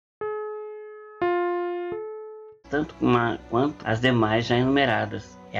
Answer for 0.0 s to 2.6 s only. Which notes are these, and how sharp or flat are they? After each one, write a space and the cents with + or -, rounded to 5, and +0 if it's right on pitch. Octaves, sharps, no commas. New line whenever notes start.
G#4 +40
F4 +10
A4 -30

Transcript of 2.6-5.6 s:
tanto uma, quanto as demais já enumeradas. É